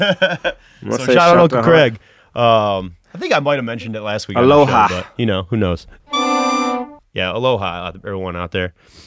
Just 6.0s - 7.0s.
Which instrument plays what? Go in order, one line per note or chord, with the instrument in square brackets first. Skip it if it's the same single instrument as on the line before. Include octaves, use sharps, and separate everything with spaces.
[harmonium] B3 [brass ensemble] C4 [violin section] D4 [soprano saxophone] D6